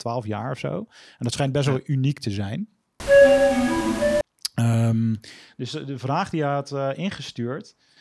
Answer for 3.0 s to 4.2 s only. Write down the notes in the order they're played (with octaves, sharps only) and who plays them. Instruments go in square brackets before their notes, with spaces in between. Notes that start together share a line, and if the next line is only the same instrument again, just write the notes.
[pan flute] C#5
C4
B3
E4
A3
D5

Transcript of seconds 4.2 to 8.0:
Ehm, dus de vraag die hij had eh, ingestuurd...